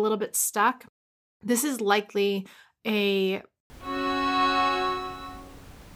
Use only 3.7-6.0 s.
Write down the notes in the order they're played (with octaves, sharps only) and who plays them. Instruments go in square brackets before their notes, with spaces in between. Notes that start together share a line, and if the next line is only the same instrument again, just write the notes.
[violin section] C#4 F#4 E6